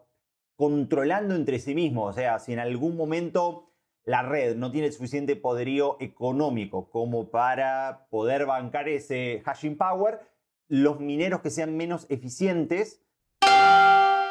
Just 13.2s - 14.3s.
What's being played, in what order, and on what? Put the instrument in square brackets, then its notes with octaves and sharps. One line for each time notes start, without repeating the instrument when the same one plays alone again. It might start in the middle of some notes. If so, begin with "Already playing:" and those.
[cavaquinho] G4 F5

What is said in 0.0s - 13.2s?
controlando entre sí mismo. O sea, si en algún momento la red no tiene suficiente poderío económico como para poder bancar ese hashing power, los mineros que sean menos eficientes